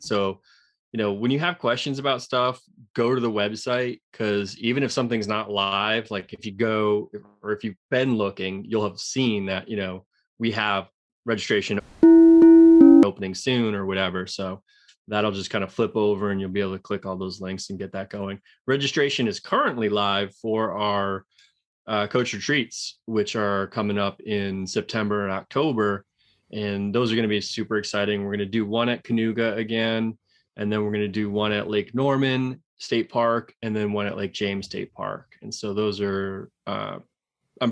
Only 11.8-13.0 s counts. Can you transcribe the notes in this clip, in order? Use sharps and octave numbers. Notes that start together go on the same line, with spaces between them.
E4
E4
C#4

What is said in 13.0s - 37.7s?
opening soon or whatever. So that'll just kind of flip over and you'll be able to click all those links and get that going. Registration is currently live for our uh, coach retreats, which are coming up in September and October. And those are going to be super exciting. We're going to do one at Kanuga again, and then we're going to do one at Lake Norman State Park, and then one at Lake James State Park. And so those are, uh, I'm